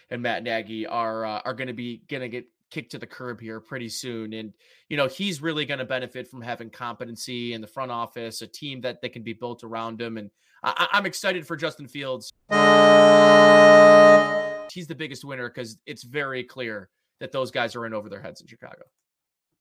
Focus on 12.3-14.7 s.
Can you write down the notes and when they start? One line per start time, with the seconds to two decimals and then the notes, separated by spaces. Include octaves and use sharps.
12.51 D3 G#3 D#5